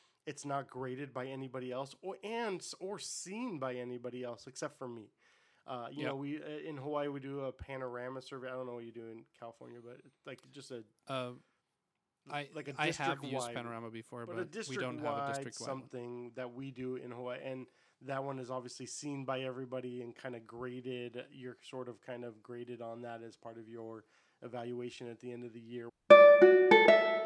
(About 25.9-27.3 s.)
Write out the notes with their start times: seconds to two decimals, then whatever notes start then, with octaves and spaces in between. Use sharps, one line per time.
26.10 D5
26.42 F#4
26.71 A4
26.88 E5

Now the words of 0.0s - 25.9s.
it's not graded by anybody else, or and or seen by anybody else except for me. Uh, you Yeah. know, we uh, in Hawaii we do a panorama survey. I don't know what you do in California, but like just a Uh, I like a I have used district-wide- Panorama before, but, but, a district we don't have a district wide. something that we do in Hawaii, and that one is obviously seen by everybody and kind of graded. You're sort of kind of graded on that as part of your evaluation at the end of the year.